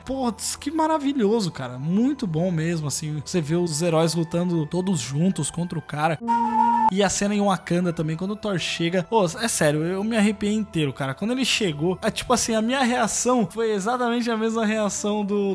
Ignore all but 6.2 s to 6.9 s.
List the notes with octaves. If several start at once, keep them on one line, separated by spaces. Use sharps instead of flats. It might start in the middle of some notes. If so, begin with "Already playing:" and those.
Already playing: A#3
A#5
A5
A#5
A5